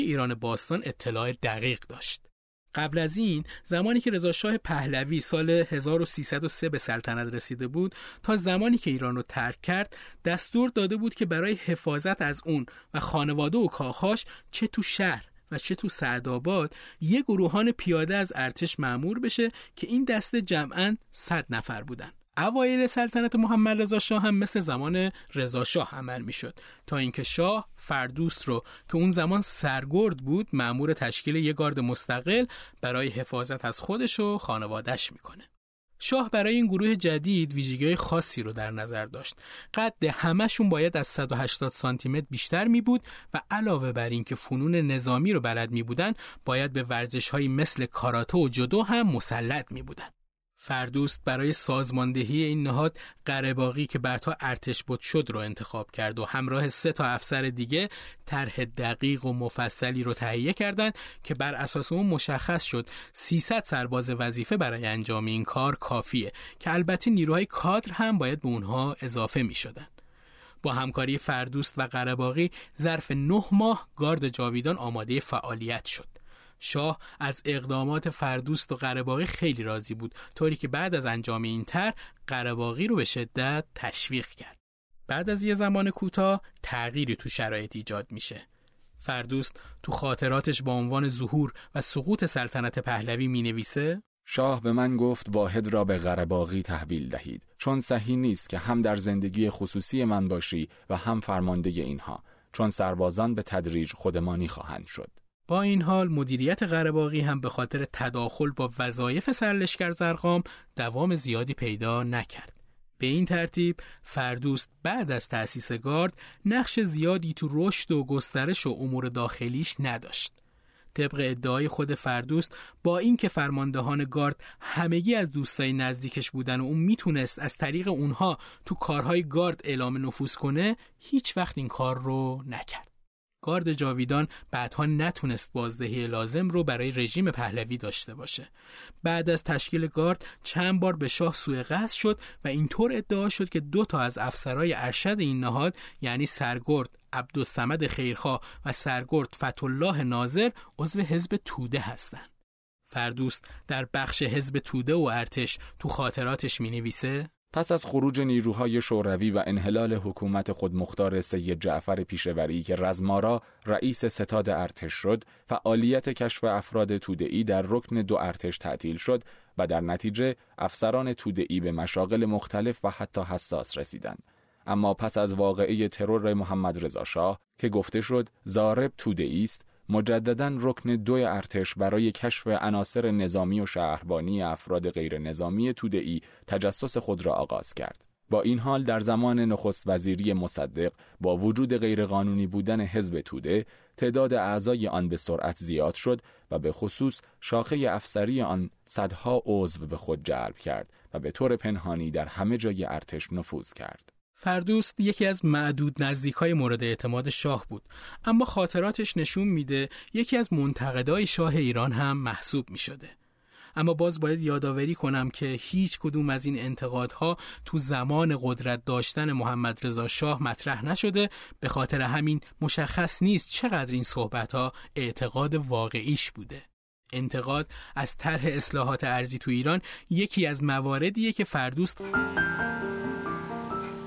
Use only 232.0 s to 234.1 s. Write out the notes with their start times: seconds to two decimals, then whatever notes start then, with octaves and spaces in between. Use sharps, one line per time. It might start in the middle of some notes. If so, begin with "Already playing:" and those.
Already playing: G3
232.14 F2 F6
232.37 E3 G6
232.59 A#3 G6
232.82 G3
233.04 F2
233.26 E3 D6
233.49 A#3
233.70 G3 E6